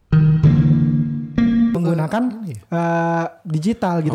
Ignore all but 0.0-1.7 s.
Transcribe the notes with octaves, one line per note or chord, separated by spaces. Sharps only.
D#3
D3 E3 G3 A#3
A#3